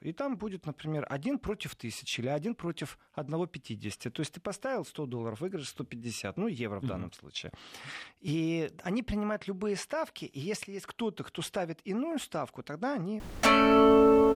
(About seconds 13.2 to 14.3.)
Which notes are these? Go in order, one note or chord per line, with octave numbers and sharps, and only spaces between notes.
A3 C#4 A4 D5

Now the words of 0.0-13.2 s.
И там будет, например, один против тысячи или один против одного пятидесяти. То есть ты поставил 100 долларов, выиграешь 150, ну, евро в данном mm-hmm. случае. И они принимают любые ставки, и если есть кто-то, кто ставит иную ставку, тогда они